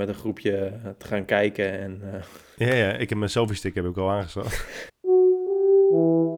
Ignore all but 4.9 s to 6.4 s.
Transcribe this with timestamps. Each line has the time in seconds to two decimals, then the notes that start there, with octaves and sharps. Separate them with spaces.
5.06 F#4
5.47 G4
5.92 E3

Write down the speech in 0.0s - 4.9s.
met een groepje eh, te gaan kijken en eh, Ja, ja, ik heb mijn selfie stick heb ik al aangeschaft.